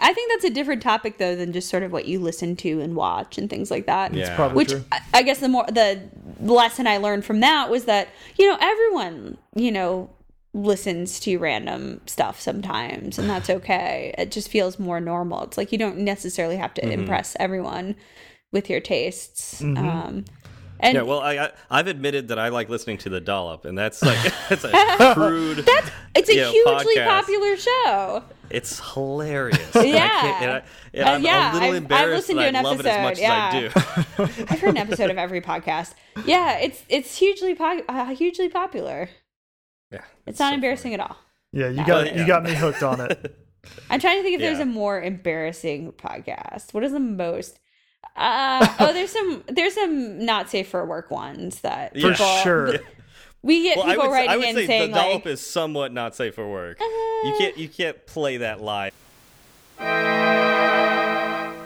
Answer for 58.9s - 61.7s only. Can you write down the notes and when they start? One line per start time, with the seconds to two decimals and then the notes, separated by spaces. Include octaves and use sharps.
59.81 E3 A3 D#5 E5 G5 C6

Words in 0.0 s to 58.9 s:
I think that's a different topic though than just sort of what you listen to and watch and things like that. Yeah. Probably Which true. I- I guess the more the lesson I learned from that was that you know everyone you know listens to random stuff sometimes and that's okay. It just feels more normal. It's like you don't necessarily have to Mm-hmm. impress everyone with your tastes. Um, and yeah, well, I, I I've admitted that I like listening to the dollop, and that's like that's a crude. that's it's a know, hugely popular show. It's hilarious. Yeah. I and I, and Uh, I'm yeah, a little I've- I've embarrassed listened that to I an love it as much episode, as I do. I've heard an episode of every podcast. Yeah, it's it's hugely po- uh, hugely popular. Yeah, It's not embarrassing at all. Yeah, you Well, got yeah. you got me hooked on it. I'm trying to think if there's a more embarrassing podcast. What is the most? Uh, oh, there's some there's some not safe for work ones that For people- sure. We get Well, I people would, I writing would in say saying the dollop like, Uh, is somewhat not safe for work. you can't you can't play that live.